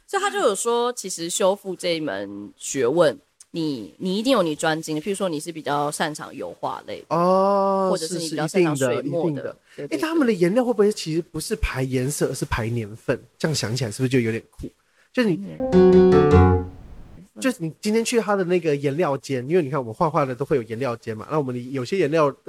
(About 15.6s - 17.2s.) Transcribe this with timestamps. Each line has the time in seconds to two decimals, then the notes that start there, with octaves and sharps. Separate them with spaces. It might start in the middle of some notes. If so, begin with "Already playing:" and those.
Already playing: C4
15.72 F#3
15.92 F#3
16.12 D3
16.31 F#2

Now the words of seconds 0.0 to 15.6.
所以他就有说，其实修复这一门学问。你你一定有你专精的，譬如说你是比较擅长油画类哦，或者是你比较擅长水墨的。哎、欸，他们的颜料会不会其实不是排颜色，而是排年份？这样想起来是不是就有点酷？就是你，